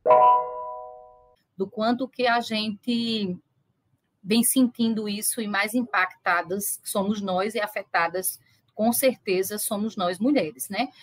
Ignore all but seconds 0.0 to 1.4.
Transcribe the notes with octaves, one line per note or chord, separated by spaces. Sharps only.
B4 D#5 F#5 B5